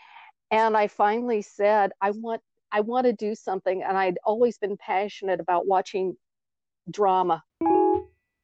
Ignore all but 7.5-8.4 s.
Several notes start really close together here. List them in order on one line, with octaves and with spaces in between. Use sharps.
E4 G#5 F#4 G#4